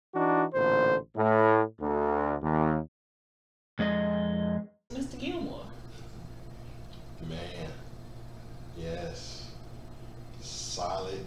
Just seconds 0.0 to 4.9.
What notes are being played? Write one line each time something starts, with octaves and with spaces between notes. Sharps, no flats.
E3 D4 D#4 F#4
A1 A#2 D3 C5
A2
D2
D#2
F2 G#3 G#4 D#5